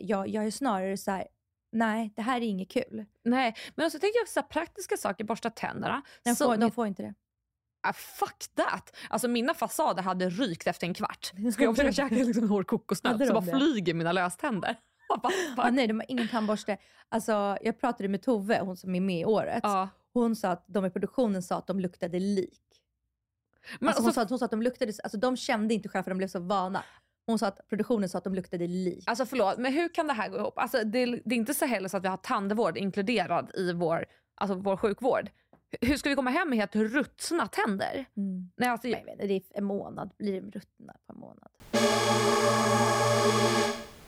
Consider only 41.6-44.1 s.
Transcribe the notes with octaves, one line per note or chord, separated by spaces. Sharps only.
A#2 A3 G#4 D5 C#6 G#6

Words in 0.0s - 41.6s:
Jag, jag är snarare så här, nej, det här är inget kul. Nej, men så tänker jag så praktiska saker, borsta tänderna. De Så- de får inte det. Ah, fuck that! Alltså mina fasader hade rykt efter en kvart. Ska jag försöka käka liksom hård kokosnöt så bara det? flyger mina löständer. Ah, nej, de har ingen tandborste. Alltså, jag pratade med Tove, hon som är med i året. Ja. Hon sa att de i produktionen sa att de luktade lik. Men alltså, hon, alltså, sa, att- hon sa att de luktade, alltså de kände inte själva för de blev så vana. Hon sa att produktionen sa att de luktade lik. alltså förlåt, men hur kan det här gå ihop? Alltså, det, det är inte så heller så att vi har tandvård inkluderad i vår, alltså vår sjukvård. Hur ska vi komma hem med helt ruttna tänder? Nej, alltså, jag vet inte, det är en månad, blir de ruttna på en månad.